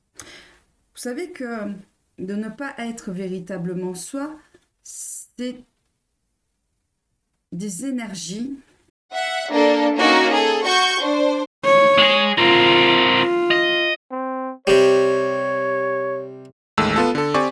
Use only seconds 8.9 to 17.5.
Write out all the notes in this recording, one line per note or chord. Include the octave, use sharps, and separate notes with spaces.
E5 F#5
A#3 D4 A4
A#3 C#4 D#4 F#4 A#4
G#4 A4
F#4 C#6 G6
D4 C5
C#5
G#3 G#4
C4 F4 A#4
F4
D#5
C4
C3 G3 C#5
A1 D#2 G#3 A3 E6
B3 F4 A4
D3 A4
C4 G4 D5 G#5 C#6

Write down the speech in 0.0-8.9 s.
Vous savez que de ne pas être véritablement soi, c'est des énergies